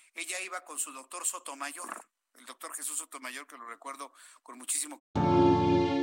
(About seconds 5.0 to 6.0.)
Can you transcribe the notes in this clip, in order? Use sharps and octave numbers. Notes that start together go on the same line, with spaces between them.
F2 A2 D3 C#4 F4 A4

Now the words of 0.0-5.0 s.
ella iba con su doctor Sotomayor, el doctor Jesús Sotomayor, que lo recuerdo con muchísimo